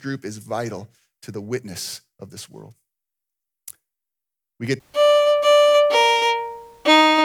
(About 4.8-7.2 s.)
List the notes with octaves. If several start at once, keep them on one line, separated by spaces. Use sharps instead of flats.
D5
D5
A#4
D#4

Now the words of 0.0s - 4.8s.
group is vital to the witness of this world. We get